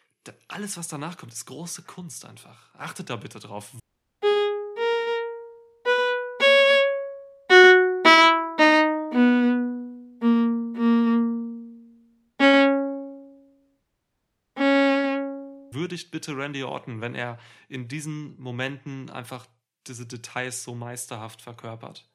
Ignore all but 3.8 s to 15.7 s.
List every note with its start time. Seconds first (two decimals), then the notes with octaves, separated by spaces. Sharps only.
4.23 G#4
4.78 A#4
5.86 B4
6.40 C#5
7.50 F#4
8.05 E4
8.58 D#4
9.13 B3
10.22 A#3
10.76 A#3
12.40 C#4
14.58 C#4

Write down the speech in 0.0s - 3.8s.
alles, was danach kommt, ist große Kunst einfach. Achtet da bitte drauf.